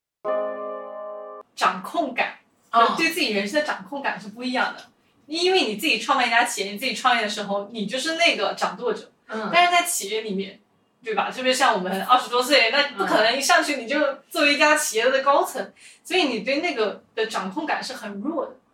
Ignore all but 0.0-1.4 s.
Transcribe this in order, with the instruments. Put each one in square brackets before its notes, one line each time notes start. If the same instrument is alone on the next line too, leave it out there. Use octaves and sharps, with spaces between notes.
[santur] G#3 C4 D5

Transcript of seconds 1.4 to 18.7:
掌控感。对自己人生的掌控感是不一样的，因为你自己创办一家企业，你自己创业的时候，你就是那个掌舵者。嗯。但是在企业里面，对吧？特别像我们二十多岁，那不可能一上去你就作为一家企业的高层，所以你对那个的掌控感是很弱的。